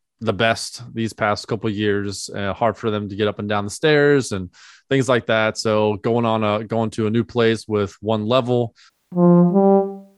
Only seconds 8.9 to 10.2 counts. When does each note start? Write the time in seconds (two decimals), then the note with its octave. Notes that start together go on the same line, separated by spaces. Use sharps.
9.15 F3
9.52 G3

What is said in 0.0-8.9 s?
the best these past couple years uh, hard for them to get up and down the stairs and things like that. So going on a going to a new place with one level